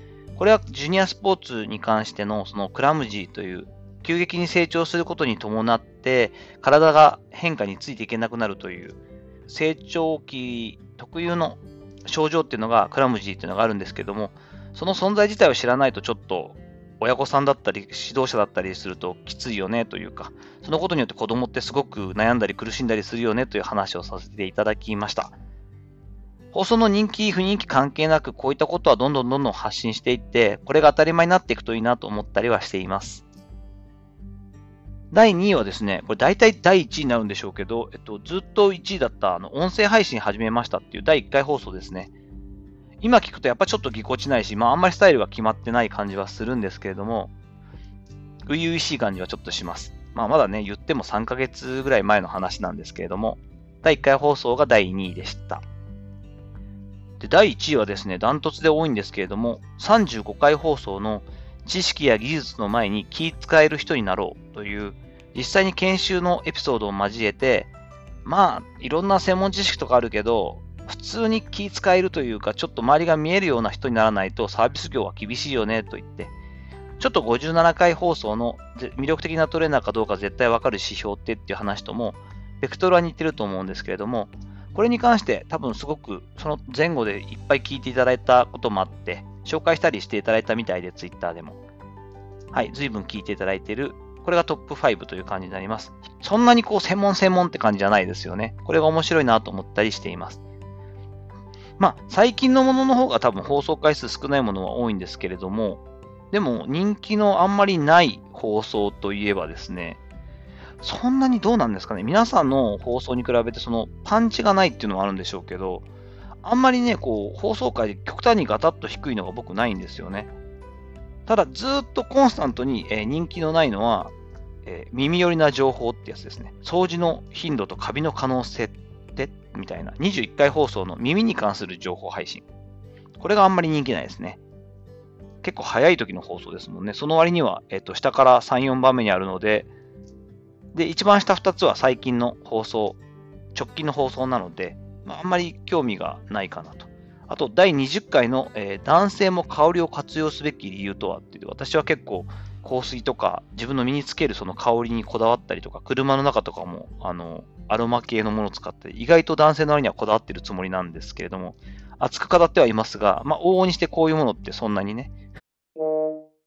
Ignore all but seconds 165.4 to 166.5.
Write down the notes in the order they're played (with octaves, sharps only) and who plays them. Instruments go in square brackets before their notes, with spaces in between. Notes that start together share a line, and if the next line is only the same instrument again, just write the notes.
[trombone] D#3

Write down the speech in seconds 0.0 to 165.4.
これはジュニアスポーツに関してのそのクラムジーという急激に成長することに伴って体が変化についていけなくなるという成長期特有の症状っていうのがクラムジーっていうのがあるんですけどもその存在自体を知らないとちょっと親御さんだったり指導者だったりするときついよねというか、そのことによって子供ってすごく悩んだり苦しんだりするよねという話をさせていただきました。放送の人気、不人気関係なく、こういったことはどんどんどんどん発信していって、これが当たり前になっていくといいなと思ったりはしています。第2位はですね、これ大体第1位になるんでしょうけど、えっと、ずっと1位だったあの音声配信始めましたっていう第1回放送ですね。今聞くとやっぱちょっとぎこちないし、まああんまりスタイルが決まってない感じはするんですけれども、初々しい感じはちょっとします。まあまだね、言っても3ヶ月ぐらい前の話なんですけれども、第1回放送が第2位でした。で、第1位はですね、ダントツで多いんですけれども、35回放送の 知識や技術の前に気使える人になろうという実際に研修のエピソードを交えて、まあ、いろんな専門知識とかあるけど、普通に気使えるというか、ちょっと周りが見えるような人にならないとサービス業は厳しいよねと言って、ちょっと57回放送の 魅力的なトレーナーかどうか絶対わかる指標ってっていう話とも、ベクトルは似てると思うんですけれども、これに関して多分すごくその前後でいっぱい聞いていただいたこともあって、紹介したりしていただいたみたいで、ツイッターでも。はい、随分聞いていただいている。これがトップ5という感じになります。そんなにこう専門専門って感じじゃないですよね。これが面白いなと思ったりしています。まあ、最近のものの方が多分放送回数少ないものは多いんですけれども、でも人気のあんまりない放送といえばですね、そんなにどうなんですかね皆さんの放送に比べてそのパンチがないっていうのはあるんでしょうけど、あんまりね、こう、放送回で極端にガタッと低いのが僕ないんですよね。ただ、ずっとコンスタントに、え、人気のないのは、え、耳寄りな情報ってやつですね。掃除の頻度とカビの可能性ってみたいな。21回放送の耳に関する情報配信。これがあんまり人気ないですね。結構早い時の放送ですもんね。その割には、えっ、と、下から3、4番目にあるので、で、一番下2つは最近の放送、直近の放送なので、まあ、あんまり興味がないかなと。あと、第20回の、えー、男性も香りを活用すべき理由とはっていう私は結構 香水とか自分の身につけるその香りにこだわったりとか、車の中とかもあのアロマ系のものを使って意外と男性の割にはこだわってるつもりなんですけれども、熱く語ってはいますが、まあ、往々にしてこういうものってそんなにね、